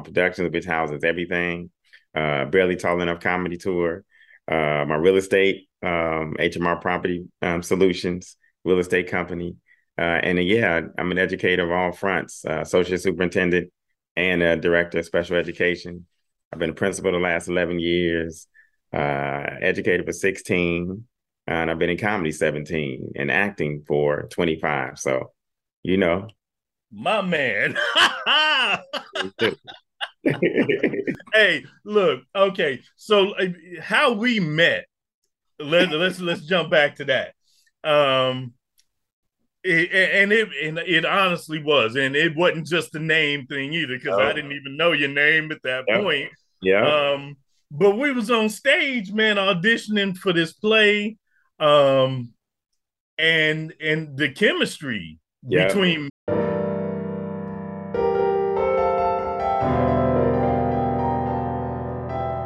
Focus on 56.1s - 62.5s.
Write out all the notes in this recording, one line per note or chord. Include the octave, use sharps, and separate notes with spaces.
G2 E3 A3 A#4 D5
G4 A#4
G4 A#4
A4 C5
F5 A5
F5 A5
F5 A5
E5 G5
E1 E2 D3 G3 E5
F5
C5 E5
C5 E5
A#4 D5
G5
D5 F5
E5 G5
G5 A#5
F5 A5
E5 G5